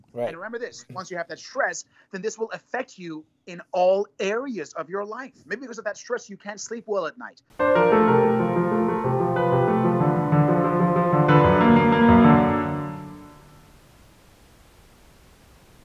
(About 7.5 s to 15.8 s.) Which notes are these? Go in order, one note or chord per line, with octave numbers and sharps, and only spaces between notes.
D4 C5
F3 A#4
A3 A4
C3 A#4
A3
F3
F3
A3
A3
C3
F3
F3 B4
C3
A3
F3
D3
D3
D3
F3
F3
F3
F3
D3
D3 B4
F#2
A#3
A#3
A#3
F#2
D3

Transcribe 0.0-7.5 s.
Right. And remember this once you have that stress, then this will affect you in all areas of your life. Maybe because of that stress, you can't sleep well at night.